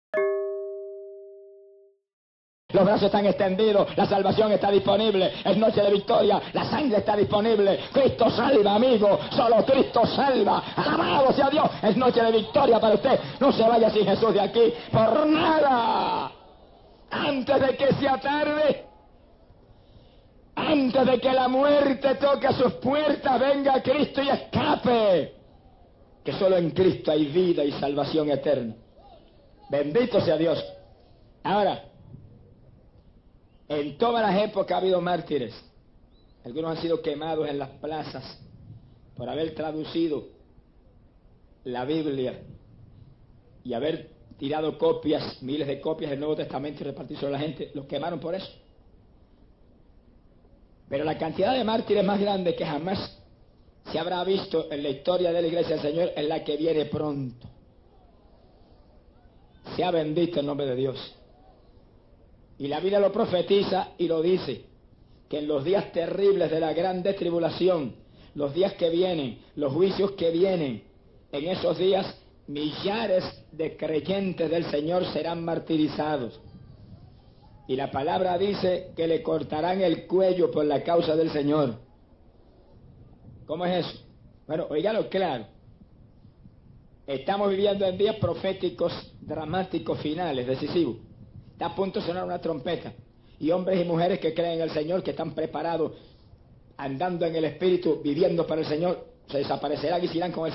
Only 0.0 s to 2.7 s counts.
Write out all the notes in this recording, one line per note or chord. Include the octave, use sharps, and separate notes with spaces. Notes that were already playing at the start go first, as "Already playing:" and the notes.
G4 D#5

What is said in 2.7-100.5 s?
los brazos están extendidos, la salvación está disponible, es noche de victoria, la sangre está disponible, Cristo salva, amigo, solo Cristo salva, alabado sea Dios, es noche de victoria para usted, no se vaya sin Jesús de aquí por nada, antes de que sea tarde. Antes de que la muerte toque sus puertas, venga Cristo y escape que solo en Cristo hay vida y salvación eterna. Bendito sea Dios. Ahora, en todas las épocas ha habido mártires. Algunos han sido quemados en las plazas por haber traducido la Biblia y haber tirado copias, miles de copias del Nuevo Testamento y repartir sobre la gente. Los quemaron por eso. Pero la cantidad de mártires más grande que jamás se habrá visto en la historia de la iglesia del Señor en la que viene pronto. Se ha bendito el nombre de Dios. Y la Biblia lo profetiza y lo dice, que en los días terribles de la gran tribulación, los días que vienen, los juicios que vienen, en esos días millares de creyentes del Señor serán martirizados. Y la palabra dice que le cortarán el cuello por la causa del Señor. ¿Cómo es eso? Bueno, oígalo claro. Estamos viviendo en días proféticos, dramáticos, finales, decisivos. Está a punto de sonar una trompeta. Y hombres y mujeres que creen en el Señor, que están preparados, andando en el Espíritu, viviendo para el Señor, se desaparecerán y se irán con el